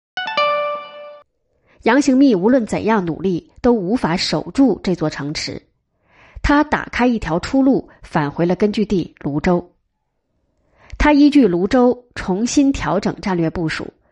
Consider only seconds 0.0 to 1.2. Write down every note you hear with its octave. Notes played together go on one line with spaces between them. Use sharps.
F#5
A5
D5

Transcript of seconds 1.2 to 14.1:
杨行密无论怎样努力，都无法守住这座城池。他打开一条出路，返回了根据地泸州。他依据泸州重新调整战略部署，